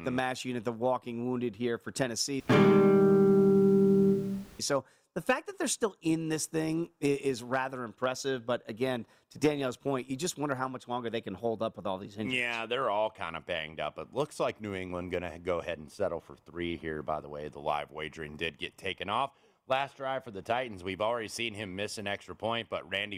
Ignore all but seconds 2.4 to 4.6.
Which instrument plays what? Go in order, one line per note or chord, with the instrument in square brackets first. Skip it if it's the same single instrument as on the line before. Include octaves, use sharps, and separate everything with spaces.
[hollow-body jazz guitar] B2 D3 D#3 G3 G#3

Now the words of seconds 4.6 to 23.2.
So the fact that they're still in this thing is rather impressive. But again, to Danielle's point, you just wonder how much longer they can hold up with all these injuries. Yeah, they're all kind of banged up. It looks like New England going to go ahead and settle for three here. By the way, the live wagering did get taken off. Last drive for the Titans, we've already seen him miss an extra point, but Randy